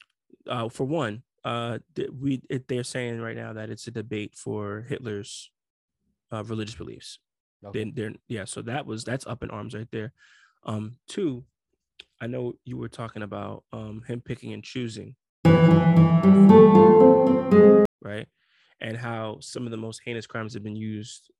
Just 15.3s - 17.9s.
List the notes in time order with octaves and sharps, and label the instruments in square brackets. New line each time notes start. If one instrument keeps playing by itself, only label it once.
[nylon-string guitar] E3
E3
E3
G3
A3
F4
C4
C4
G#3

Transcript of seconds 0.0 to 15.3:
uh, for one, uh, we it, they're saying right now that it's a debate for Hitler's uh, religious beliefs. Okay. Then they're yeah, so that was that's up in arms right there. Um, two, I know you were talking about um him picking and choosing,